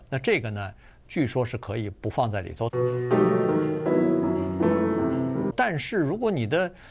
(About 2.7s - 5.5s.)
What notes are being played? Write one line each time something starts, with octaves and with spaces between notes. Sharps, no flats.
B2
F#3 A3 D#4 G4
D#3
F#3 B3 E4
F#2
E3 A3
C3
D#3 G3